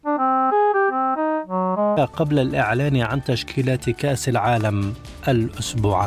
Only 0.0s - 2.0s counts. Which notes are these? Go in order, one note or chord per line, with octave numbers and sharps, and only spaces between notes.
D4
C4
G#4
G4
C4
D#4
F#3
G#3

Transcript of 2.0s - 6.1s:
قبل الإعلان عن تشكيلات كأس العالم الأسبوع